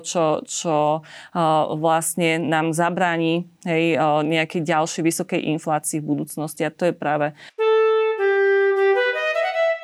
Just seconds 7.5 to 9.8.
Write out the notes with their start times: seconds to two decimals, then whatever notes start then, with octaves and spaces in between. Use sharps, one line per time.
7.58 A4
8.18 G4
8.76 G4
8.95 B4
9.14 D#5
9.34 E5
9.43 F#5
9.53 E5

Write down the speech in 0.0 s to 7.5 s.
čo, čo vlastne nám zabráni hej, nejakej ďalšej vysokej inflácii v budúcnosti a to je práve